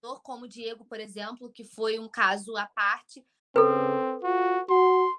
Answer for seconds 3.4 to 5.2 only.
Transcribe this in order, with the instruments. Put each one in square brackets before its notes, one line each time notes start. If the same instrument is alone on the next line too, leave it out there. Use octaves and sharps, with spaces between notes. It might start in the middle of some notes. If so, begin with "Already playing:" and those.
[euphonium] C#3 [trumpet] C4 [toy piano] A4 B4
[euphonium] F4 [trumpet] F#4
[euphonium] F#4 [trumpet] C6